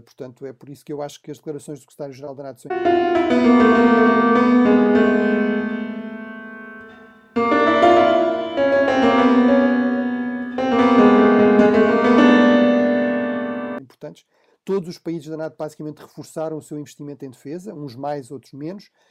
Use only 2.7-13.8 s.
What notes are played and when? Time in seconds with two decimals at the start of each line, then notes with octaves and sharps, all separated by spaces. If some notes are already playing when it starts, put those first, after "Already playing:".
Already playing: F4 F#4
2.85 F4
3.15 E4
3.30 B3
3.44 A#3
3.60 A3
3.75 A#3
3.97 A3
4.06 A#3
4.35 B3
4.65 G#3
4.95 A3
7.36 A#3
7.51 D4
7.67 E4
7.82 F4
7.96 E4
8.57 C#4
8.72 C#4
8.88 C4
9.02 A#3
9.18 B3
9.48 C#4
10.58 C4
10.71 A#3
10.79 B3
10.98 G#3
11.18 A3
11.39 G#3
11.59 G#3
11.74 A3
11.89 A#3
12.04 B3
12.18 D4